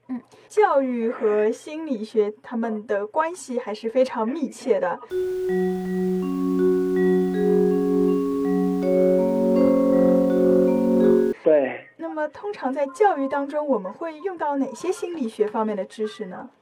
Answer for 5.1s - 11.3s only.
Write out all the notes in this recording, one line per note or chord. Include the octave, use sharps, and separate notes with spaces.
F#4
F#3
F#3
C#4
F#4
F#3
F#3 G#4
C#4
C#4
F#3
F#4 C#5
A#3
C#4 C5
F#3
F#4
A#3
G#4
F#4